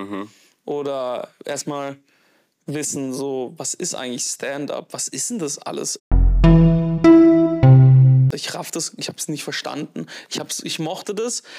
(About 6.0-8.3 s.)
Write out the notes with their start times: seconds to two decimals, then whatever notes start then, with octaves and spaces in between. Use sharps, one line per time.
6.12 F1
6.44 E3
7.04 E4
7.63 C3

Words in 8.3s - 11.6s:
Ich raff das, ich habe es nicht verstanden. Ich, hab's, ich mochte das,